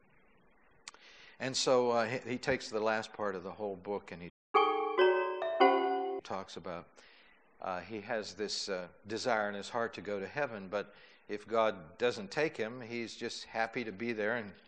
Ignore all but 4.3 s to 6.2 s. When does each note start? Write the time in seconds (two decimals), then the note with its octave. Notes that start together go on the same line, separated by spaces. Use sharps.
4.54 D#4 G#4 A4 G5 G#5 C#6
4.98 F#4 C#5 D5 A#5
5.42 E5
5.60 C#4 F4 G4 C5 F#5 A5